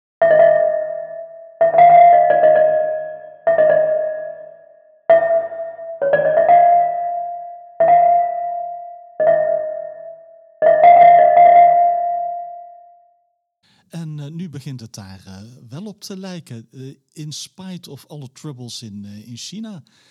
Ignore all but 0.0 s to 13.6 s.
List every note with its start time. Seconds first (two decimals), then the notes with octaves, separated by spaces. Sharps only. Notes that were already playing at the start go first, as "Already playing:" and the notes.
0.22 E5
0.31 D#5
0.39 E5
1.61 E5
1.74 E5
1.78 F5
1.90 F5
1.96 E5
2.13 D#5
2.30 D5
2.43 D#5
2.56 D5
3.47 E5
3.58 D#5
3.70 D5
5.10 E5
6.02 C#5
6.13 D5
6.25 D#5
6.37 E5
6.48 F5
7.80 E5
7.88 F5
9.20 D#5
9.27 E5
10.62 D#5
10.66 E5
10.83 F5
10.96 F5
11.01 E5
11.19 D#5
11.37 F5
11.46 E5
11.55 F5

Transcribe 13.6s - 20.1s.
En eh, nu begint het daar wel op te lijken. in spite of alle troubles in, in China.